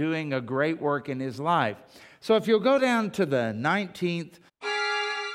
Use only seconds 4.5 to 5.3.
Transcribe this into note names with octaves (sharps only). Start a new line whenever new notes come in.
G#4 G5 D6 F6 G#6 B6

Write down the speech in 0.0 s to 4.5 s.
doing a great work in his life. So if you'll go down to the 19th